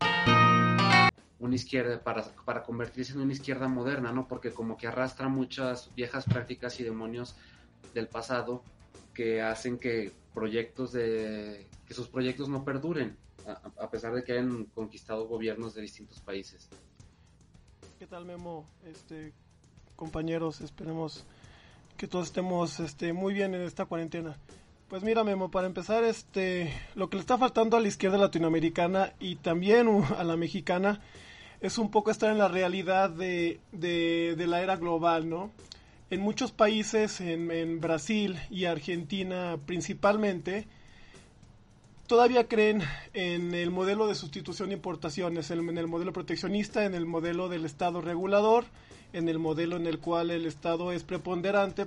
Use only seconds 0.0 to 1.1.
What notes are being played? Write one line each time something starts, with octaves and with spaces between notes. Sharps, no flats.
F3 A#4
A#2 F3 A#3 D#4 D#5
G3
F#4 C5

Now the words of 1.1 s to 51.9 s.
una izquierda para, para convertirse en una izquierda moderna, ¿no? Porque como que arrastra muchas viejas prácticas y demonios del pasado que hacen que proyectos de que sus proyectos no perduren a, pesar de que hayan conquistado gobiernos de distintos países. ¿Qué tal Memo? Este compañeros, esperemos que todos estemos este muy bien en esta cuarentena. Pues mira, Memo, para empezar, este, lo que le está faltando a la izquierda latinoamericana y también a la mexicana es un poco estar en la realidad de, de, la era global, ¿no? En muchos países, en, Brasil y Argentina principalmente, todavía creen en el modelo de sustitución de importaciones, en el modelo proteccionista, en el modelo del Estado regulador, en el modelo en el cual el Estado es preponderante